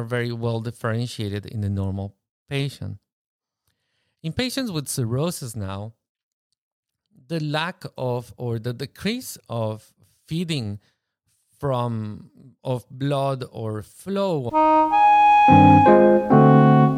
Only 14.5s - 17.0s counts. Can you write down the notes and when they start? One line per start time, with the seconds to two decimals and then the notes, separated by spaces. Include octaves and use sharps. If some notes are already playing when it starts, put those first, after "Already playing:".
14.54 D#4
14.93 G#5
15.48 G2 D#3 C4
15.86 G#3 F4 C5
16.31 D3 A3 C4 F#4